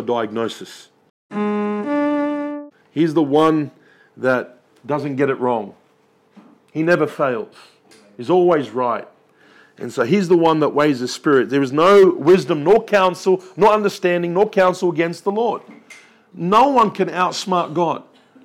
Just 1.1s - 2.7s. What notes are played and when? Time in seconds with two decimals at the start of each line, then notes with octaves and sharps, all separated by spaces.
1.32 G#3
1.87 D4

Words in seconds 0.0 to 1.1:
diagnosis.